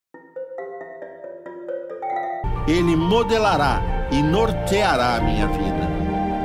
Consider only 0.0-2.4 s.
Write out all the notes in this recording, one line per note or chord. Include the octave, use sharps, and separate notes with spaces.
E4
C5
G4 F5
E4 E5
E4 D5
F4 C#5
F4 D5
C5 C#5
A4 D5
G5
F#5
F4 F5
E5